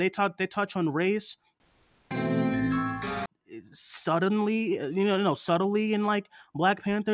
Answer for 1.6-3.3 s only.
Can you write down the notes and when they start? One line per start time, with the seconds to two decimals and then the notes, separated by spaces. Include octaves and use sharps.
2.12 B2 E3 A3 C4
2.52 A1 A6
2.71 C#6 E6 G#6
3.03 G3 G#4 F5